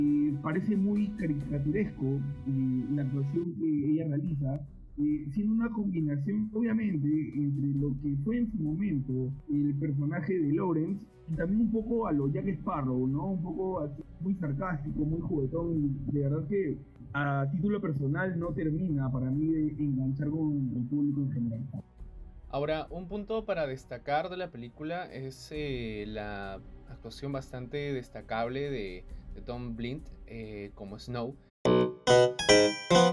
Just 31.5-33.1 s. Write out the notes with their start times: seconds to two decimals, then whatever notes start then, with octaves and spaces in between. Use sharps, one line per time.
31.66 B1
32.07 B2 B3
32.39 G#5
32.49 G#2 G5 B5
32.91 F3 B3